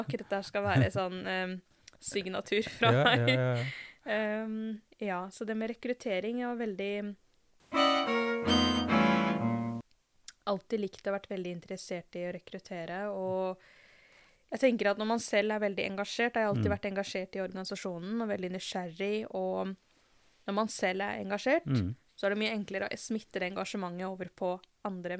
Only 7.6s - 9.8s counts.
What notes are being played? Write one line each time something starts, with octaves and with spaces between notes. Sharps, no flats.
C#4 E4 D5 D#5 F#5 G5
A#3 A#4 C#5
F2 A3 B3 D#4 G6
E3 G3 A3 C#4 E4 F4
A#2